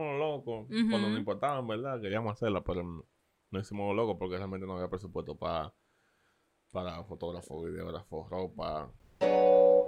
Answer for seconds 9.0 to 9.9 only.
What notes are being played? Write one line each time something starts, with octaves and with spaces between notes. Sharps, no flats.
F#3 B3 D4 G#4 B4 C#5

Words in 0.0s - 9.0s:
lo loco. Ujú. Cuando no importaba, en verdad, queríamos hacerla, pero no, no hicimos lo loco porque realmente no había presupuesto para para fotógrafo, videógrafo, ropa,